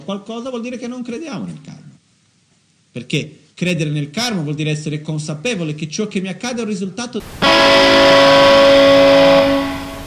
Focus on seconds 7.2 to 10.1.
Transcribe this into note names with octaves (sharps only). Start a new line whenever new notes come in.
C#4 E4